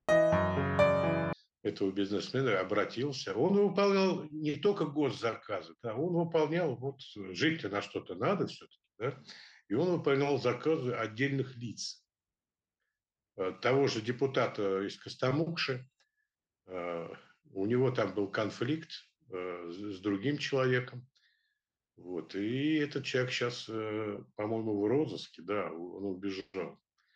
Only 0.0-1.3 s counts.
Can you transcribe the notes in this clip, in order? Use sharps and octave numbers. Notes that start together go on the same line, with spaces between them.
E3 D#5
F#2
C#3
F#2 D5
E3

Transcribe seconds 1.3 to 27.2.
этого бизнесмена обратился. Он выполнял не только госзаказы, да, он выполнял, вот жить-то на что-то надо все-таки, да, и он выполнял заказы отдельных лиц. Э, того же депутата из Костомукши, э, у него там был конфликт э, с другим человеком, вот, и этот человек сейчас, по-моему, в розыске, да, он убежал.